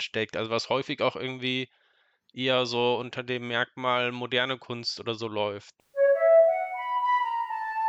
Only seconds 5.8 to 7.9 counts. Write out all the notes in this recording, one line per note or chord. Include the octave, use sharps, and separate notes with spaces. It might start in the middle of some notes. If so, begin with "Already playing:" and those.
C#5
E5
F#5
B5
B5
A#5
A5